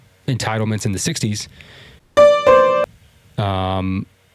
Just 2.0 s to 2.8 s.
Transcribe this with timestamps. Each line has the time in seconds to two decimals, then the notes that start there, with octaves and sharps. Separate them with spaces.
2.17 D5
2.47 C5